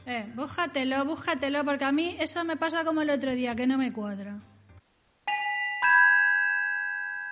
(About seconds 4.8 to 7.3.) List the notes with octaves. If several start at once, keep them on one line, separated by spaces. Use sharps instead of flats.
G#5 B6 F7
B5 G6 G#6 E7